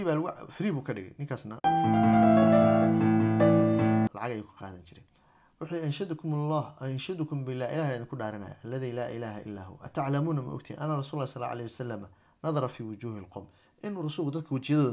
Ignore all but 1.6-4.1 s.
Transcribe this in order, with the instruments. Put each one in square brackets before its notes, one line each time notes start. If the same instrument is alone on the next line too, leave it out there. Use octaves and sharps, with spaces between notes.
[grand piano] E3 G5
A2
F5
A2
F5
E3 E5
C#5
E3 E5
D5
A2
E3
A2
A2
E3 D5
E3
A2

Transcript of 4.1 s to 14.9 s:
lacag ayuu ka qaadan jiray wuxuu anshadukum allah anshadukum billah. Ilaah idinku dhaarinaya aladi laa ilaha illaa hu ataclamuuna ma ogtiin? Ana rasul sal alayh wasalam nadara fi wujuhi lqowm inuu rasuulku dadka wejiyadooda